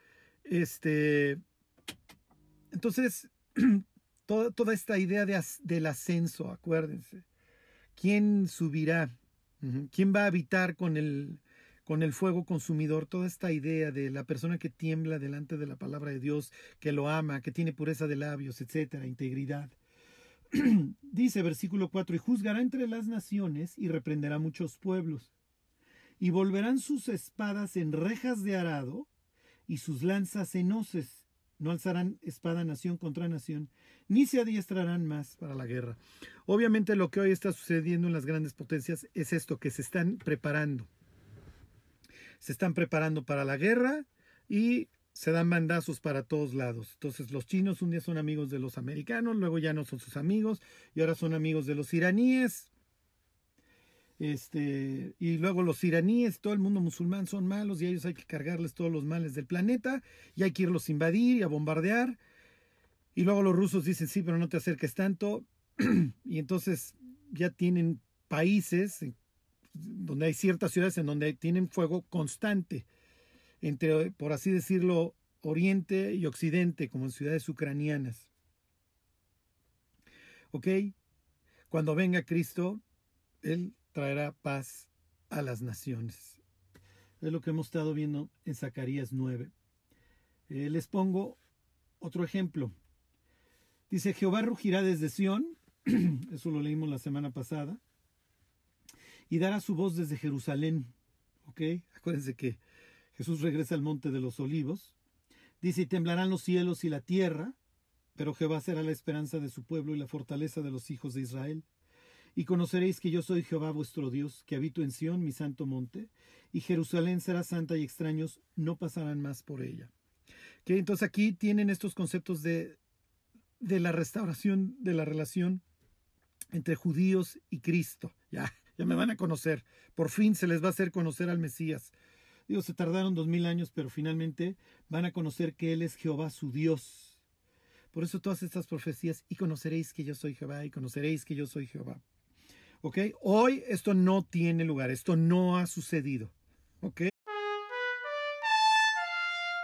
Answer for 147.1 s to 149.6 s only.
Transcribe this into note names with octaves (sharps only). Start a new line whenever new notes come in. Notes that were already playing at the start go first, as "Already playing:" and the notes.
G#4
B4
D5
A5
F5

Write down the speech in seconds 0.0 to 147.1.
Este. Entonces, toda, esta idea de, del ascenso, acuérdense. ¿Quién subirá? ¿Quién va a habitar con el, con el fuego consumidor, toda esta idea de la persona que tiembla delante de la palabra de Dios, que lo ama, que tiene pureza de labios, etcétera, integridad. Dice versículo 4, y juzgará entre las naciones y reprenderá muchos pueblos, y volverán sus espadas en rejas de arado y sus lanzas en hoces. No alzarán espada nación contra nación, ni se adiestrarán más para la guerra. Obviamente lo que hoy está sucediendo en las grandes potencias es esto, que se están preparando se están preparando para la guerra y se dan bandazos para todos lados. Entonces los chinos un día son amigos de los americanos, luego ya no son sus amigos y ahora son amigos de los iraníes. Este, y luego los iraníes, todo el mundo musulmán son malos y ellos hay que cargarles todos los males del planeta y hay que irlos a invadir y a bombardear. Y luego los rusos dicen, sí, pero no te acerques tanto. y entonces ya tienen países, donde hay ciertas ciudades en donde tienen fuego constante entre, por así decirlo, Oriente y Occidente, como en ciudades ucranianas. ¿Ok? Cuando venga Cristo, Él traerá paz a las naciones. Es lo que hemos estado viendo en Zacarías 9. Eh, les pongo otro ejemplo. Dice, Jehová rugirá desde Sión, eso lo leímos la semana pasada, y dará su voz desde Jerusalén. ¿Ok? Acuérdense que Jesús regresa al monte de los olivos. Dice, y temblarán los cielos y la tierra, pero Jehová será la esperanza de su pueblo y la fortaleza de los hijos de Israel. Y conoceréis que yo soy Jehová vuestro Dios, que habito en Sión, mi santo monte, y Jerusalén será santa y extraños no pasarán más por ella. Que entonces aquí tienen estos conceptos de, de la restauración de la relación entre judíos y Cristo. Ya, ya me van a conocer. Por fin se les va a hacer conocer al Mesías. Digo, se tardaron dos mil años, pero finalmente van a conocer que Él es Jehová su Dios. Por eso todas estas profecías, y conoceréis que yo soy Jehová, y conoceréis que yo soy Jehová. Hoy esto no tiene lugar, esto no ha sucedido.